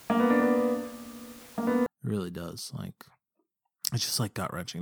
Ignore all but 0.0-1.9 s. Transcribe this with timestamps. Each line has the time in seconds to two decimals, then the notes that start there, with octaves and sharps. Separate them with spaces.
0.10 A#3
0.20 B3
0.30 D4
0.39 B3
1.58 A#3
1.67 B3